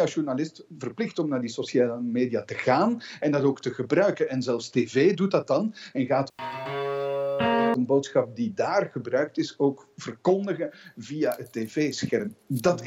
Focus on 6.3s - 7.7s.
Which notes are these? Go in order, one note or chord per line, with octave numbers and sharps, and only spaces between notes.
B2
C3
C#3
B2 A#3
C#3